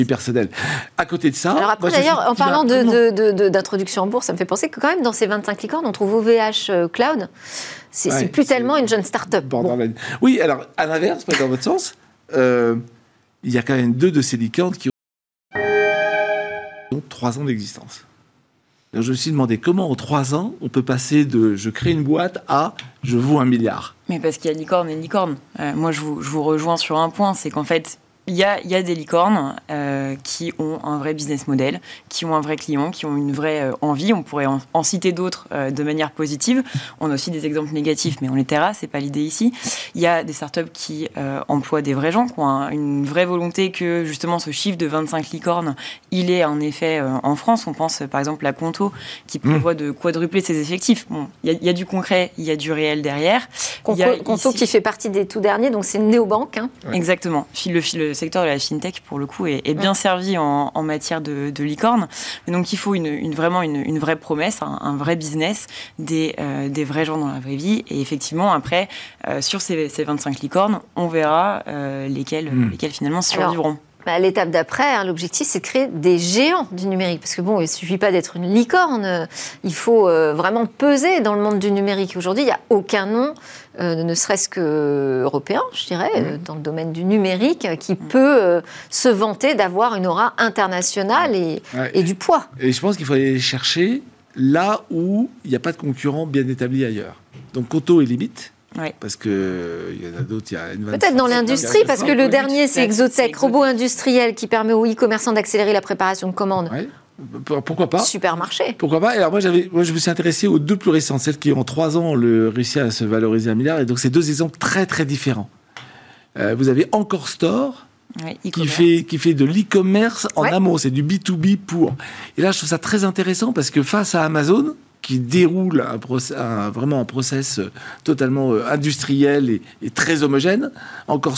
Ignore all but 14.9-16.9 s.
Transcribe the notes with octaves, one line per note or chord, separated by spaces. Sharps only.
G#4 D#5 G5 G#5 A#6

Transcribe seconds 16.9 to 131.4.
ont trois ans d'existence. Je me suis demandé comment en trois ans on peut passer de je crée une boîte à je vaux un milliard. Mais parce qu'il y a licorne et licorne. Euh, moi, je vous, je vous rejoins sur un point, c'est qu'en fait, il y a, y a, des licornes euh, qui ont un vrai business model, qui ont un vrai client, qui ont une vraie euh, envie. On pourrait en, citer d'autres euh, de manière positive. On a aussi des exemples négatifs, mais on les taira, c'est pas l'idée ici. Il y a des startups qui emploient des vrais gens, qui ont une vraie volonté que justement ce chiffre de 25 licornes, il est un effet en France. On pense par exemple à Conto qui mmh. prévoit de quadrupler ses effectifs. Bon, il y, a du concret, il y a du réel derrière. Conto, qui fait partie des tout derniers, donc c'est une néobanque. Hein. Exactement. Le, le, le secteur de la fintech, pour le coup, est, bien servi en, matière de, licorne. donc, il faut une, vraiment une, vraie promesse, un, vrai business, des, euh, des, vrais gens dans la vraie vie. Et effectivement, après, euh, sur ces, 25 licornes, on verra euh, lesquels, hmm. lesquels finalement survivront. Bah, l'étape d'après, hein, l'objectif, c'est de créer des géants du numérique. Parce que bon, il ne suffit pas d'être une licorne, il faut vraiment peser dans le monde du numérique. Aujourd'hui, il n'y a aucun nom euh, ne serait-ce que européen, je dirais, mmh. euh, dans le domaine du numérique, qui mmh. peut euh, se vanter d'avoir une aura internationale et, et, du poids. Et je pense qu'il faut aller chercher là où il n'y a pas de concurrent bien établi ailleurs. Donc Coto est limite. Parce qu'il y en a d'autres. Peut-être dans l'industrie, parce que le dernier, c'est Exotech, robot industriel qui permet aux e-commerçants d'accélérer la préparation de commandes. Pourquoi pas Supermarché. Pourquoi pas Alors moi, j'avais, moi, je me suis intéressé aux deux plus récentes, celles qui ont trois ans le réussi à se valoriser un milliard. Et donc, c'est deux exemples très, très différents. vous avez Encore Store, qui, fait, qui fait de l'e-commerce en amont. C'est du B2B pour. Et là, je trouve ça très intéressant parce que face à Amazon, qui déroule un, vraiment un process euh, totalement euh, industriel et, très homogène, Encore